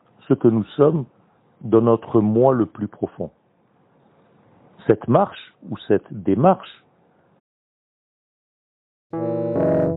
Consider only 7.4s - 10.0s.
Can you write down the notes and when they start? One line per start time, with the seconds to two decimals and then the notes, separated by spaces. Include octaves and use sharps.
9.13 A#2 E3
9.55 F#2 C#3 E3 D#5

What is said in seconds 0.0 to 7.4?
ce que nous sommes dans notre moi le plus profond. Cette marche ou cette démarche